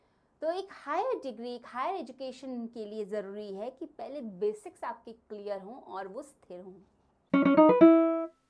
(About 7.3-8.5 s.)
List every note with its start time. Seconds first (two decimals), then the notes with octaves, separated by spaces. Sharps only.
7.34 C#4
7.45 C#4
7.57 D#4
7.69 B4
7.81 E4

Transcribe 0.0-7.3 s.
तो एक हायर डिग्री एक हायर एजुकेशन के लिए ज़रूरी है कि पहले बेसिक्स आपके क्लियर हों और वो स्थिर हों।